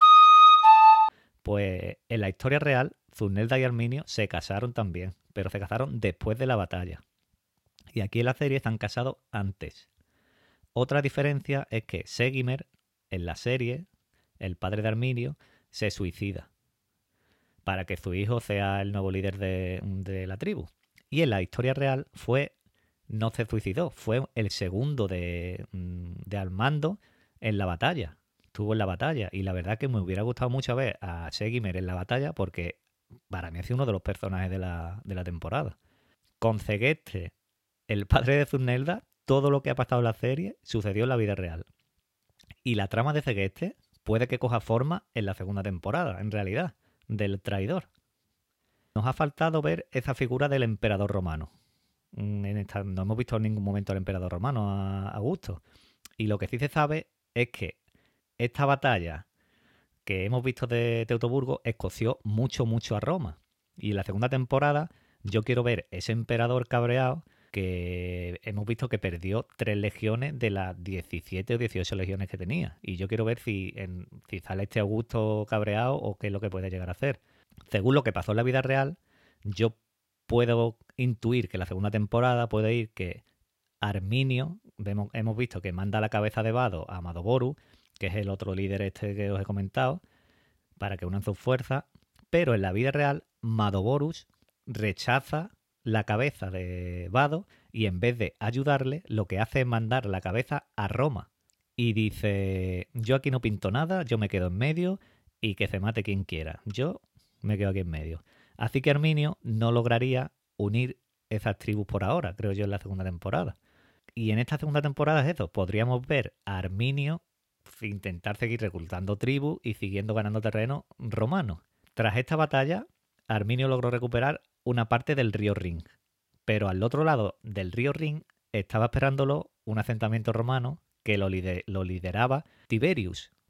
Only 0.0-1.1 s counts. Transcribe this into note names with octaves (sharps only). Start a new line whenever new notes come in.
D#6
A5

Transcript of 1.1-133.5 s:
Pues en la historia real, Zunelda y Arminio se casaron también, pero se casaron después de la batalla. Y aquí en la serie están casados antes. Otra diferencia es que Segimer, en la serie, el padre de Arminio, se suicida para que su hijo sea el nuevo líder de, la tribu. Y en la historia real fue, no se suicidó, fue el segundo de, mm, de Armando en la batalla. Estuvo en la batalla. Y la verdad que me hubiera gustado mucho ver a Segimer en la batalla porque para mí sido uno de los personajes de la, de la temporada. Con Cegueste el padre de Zunelda, todo lo que ha pasado en la serie sucedió en la vida real. Y la trama de Cegueste puede que coja forma en la segunda temporada, en realidad, del traidor. Nos ha faltado ver esa figura del emperador romano. Mm, no hemos visto en ningún momento al emperador romano a, a gusto. Y lo que sí se sabe es que esta batalla que hemos visto de Teutoburgo escoció mucho, mucho a Roma. Y en la segunda temporada yo quiero ver ese emperador cabreado que hemos visto que perdió tres legiones de las 17 o 18 legiones que tenía. Y yo quiero ver si, si sale este Augusto cabreado o qué es lo que puede llegar a hacer. Según lo que pasó en la vida real, yo puedo intuir que la segunda temporada puede ir que Arminio, vemos, hemos visto que manda la cabeza de Vado a Madoboru, que es el otro líder este que os he comentado, para que unan sus fuerzas, pero en la vida real Madoborus rechaza la cabeza de Vado y en vez de ayudarle, lo que hace es mandar la cabeza a Roma. Y dice, yo aquí no pinto nada, yo me quedo en medio y que se mate quien quiera. Yo me quedo aquí en medio. Así que Arminio no lograría unir esas tribus por ahora, creo yo, en la segunda temporada. Y en esta segunda temporada es eso, podríamos ver a Arminio intentar seguir reclutando tribus y siguiendo ganando terreno romano. Tras esta batalla, Arminio logró recuperar una parte del río Ring. Pero al otro lado del río Ring estaba esperándolo un asentamiento romano que lo, lideraba Tiberius,